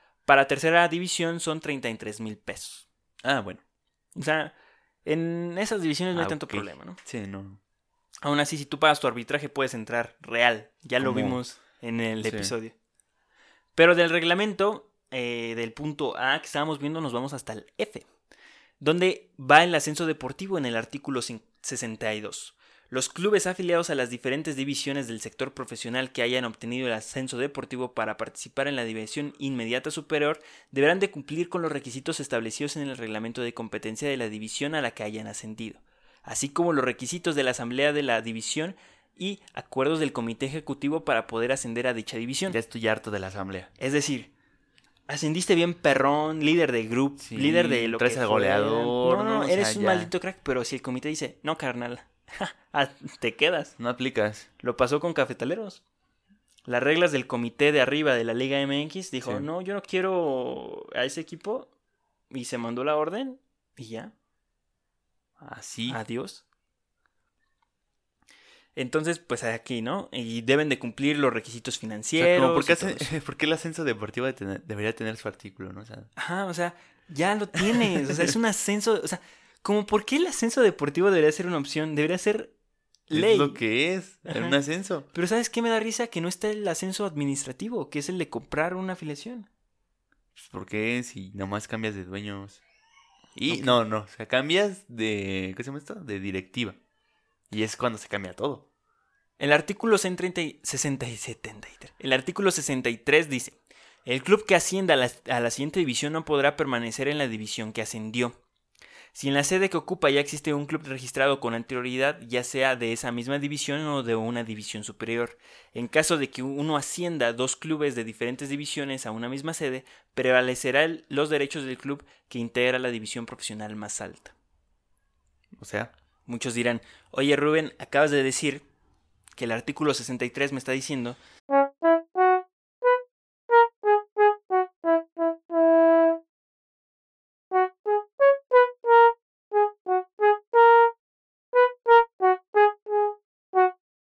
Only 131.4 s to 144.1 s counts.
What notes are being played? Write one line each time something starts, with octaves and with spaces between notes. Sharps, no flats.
C#4
E4
F#4
B4
A#4
G#4
G#4
F#4
E4
E4
E4
F#4
G#4
C#5
B4
A#4
G#4
F#4
G#4
A#4
B4
A#4
F#4
G#4
G#4
F#4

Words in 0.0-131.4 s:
Para tercera división son 33 mil pesos. Ah, bueno. O sea, en esas divisiones no hay Ah, tanto problema, ¿no? Sí, no. Aún así, si tú pagas tu arbitraje, puedes entrar real. Ya lo vimos en el Sí. episodio. Pero del reglamento, eh, del punto A que estábamos viendo nos vamos hasta el F, donde va el ascenso deportivo en el artículo 62. Los clubes afiliados a las diferentes divisiones del sector profesional que hayan obtenido el ascenso deportivo para participar en la división inmediata superior deberán de cumplir con los requisitos establecidos en el reglamento de competencia de la división a la que hayan ascendido, así como los requisitos de la asamblea de la división y acuerdos del comité ejecutivo para poder ascender a dicha división. Ya estoy harto de la asamblea. Es decir, ascendiste bien perrón, líder de grupo, Sí, líder de lo traes que al goleador, No, no, eres sea, un ya. maldito crack, pero si el comité dice, no, carnal, te quedas. No aplicas. Lo pasó con Cafetaleros. Las reglas del comité de arriba de la Liga MX dijo, Sí. no, yo no quiero a ese equipo. Y se mandó la orden y ya, Así. adiós. Entonces, pues aquí, ¿no? Y deben de cumplir los requisitos O sea, financieros. como ¿por, qué y todo hace- eso. ¿por qué el ascenso deportivo de tener- debería tener su artículo, no? O sea, Ajá, o sea, ya lo tienes. O sea, es un ascenso. O sea, como por qué el ascenso deportivo debería ser una opción, debería ser ley. es lo que es, Ajá. un ascenso. Pero ¿sabes qué me da risa? Que no está el ascenso administrativo, que es el de comprar una afiliación. Pues, ¿Por qué si nomás cambias de dueños? Y no, no, o sea, cambias de, ¿qué se llama esto? De directiva. Y es cuando se cambia todo. El artículo 130 y 60 y 73. El artículo 63 dice, el club que ascienda a la, a la siguiente división no podrá permanecer en la división que ascendió. Si en la sede que ocupa ya existe un club registrado con anterioridad, ya sea de esa misma división o de una división superior. En caso de que uno ascienda dos clubes de diferentes divisiones a una misma sede, prevalecerán los derechos del club que integra la división profesional más alta. O sea, Muchos dirán, oye Rubén, acabas de decir que el artículo 63 me está diciendo